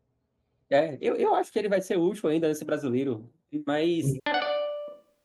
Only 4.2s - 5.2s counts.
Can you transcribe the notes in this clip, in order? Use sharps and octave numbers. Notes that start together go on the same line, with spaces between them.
D4
F#5
D5